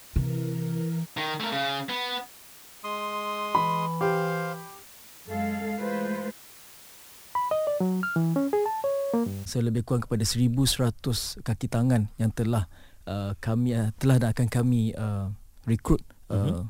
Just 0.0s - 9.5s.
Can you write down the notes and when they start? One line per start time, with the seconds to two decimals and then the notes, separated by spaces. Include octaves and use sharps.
0.16 C3 E3 A#4
1.17 D#3
1.40 A3 A#4
1.52 C#3
1.89 B3
2.84 G#3 C6 D#6
3.55 E3 B5
4.01 G4 C5 F5
5.26 F#2 G#3 A4 F5
5.78 E3 G#3 A3 F4 B4 C5
7.35 B5
7.51 D#5
7.67 D5
7.80 F#3
8.03 F6
8.16 E3
8.36 C#4
8.53 G#4
8.66 A5
8.84 C#5
9.14 A#3
9.26 G2